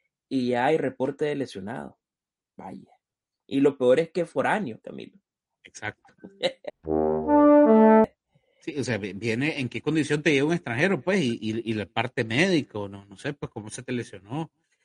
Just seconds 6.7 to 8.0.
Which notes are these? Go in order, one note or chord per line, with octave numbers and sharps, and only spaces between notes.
D#2
D4
A3